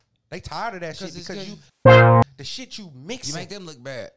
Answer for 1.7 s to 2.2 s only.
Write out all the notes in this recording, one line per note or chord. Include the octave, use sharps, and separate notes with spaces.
A#2 C5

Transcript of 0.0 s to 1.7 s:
They tired of that shit 'Cause because you